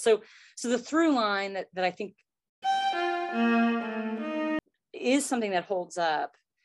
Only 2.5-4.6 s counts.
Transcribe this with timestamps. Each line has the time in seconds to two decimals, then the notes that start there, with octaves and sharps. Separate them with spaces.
2.64 G5
2.96 F4
3.32 A#3
3.82 A3
4.20 D#4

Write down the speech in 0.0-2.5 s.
So so the through line that, that i think